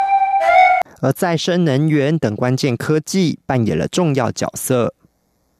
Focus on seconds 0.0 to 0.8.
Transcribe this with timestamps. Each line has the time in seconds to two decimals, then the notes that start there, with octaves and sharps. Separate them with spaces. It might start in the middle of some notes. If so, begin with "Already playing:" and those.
Already playing: G5
0.39 E5
0.48 F5
0.55 F#5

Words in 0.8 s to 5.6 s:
而再生能源等关键科技扮演了重要角色。